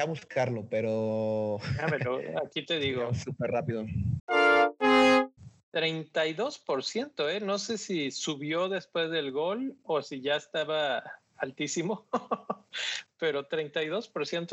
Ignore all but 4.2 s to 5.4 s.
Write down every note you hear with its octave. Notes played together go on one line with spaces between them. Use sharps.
D4 F4 A4 A#4 D5 F5
C4 G#4